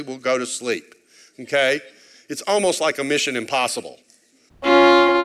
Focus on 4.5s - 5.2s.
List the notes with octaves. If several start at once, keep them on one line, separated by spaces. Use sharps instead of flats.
C#4 F4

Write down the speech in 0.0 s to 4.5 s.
will go to sleep. Okay? It's almost like a mission impossible.